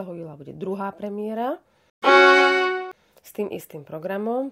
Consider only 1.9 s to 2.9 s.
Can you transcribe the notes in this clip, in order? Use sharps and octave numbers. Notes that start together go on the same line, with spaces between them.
C#4 F#4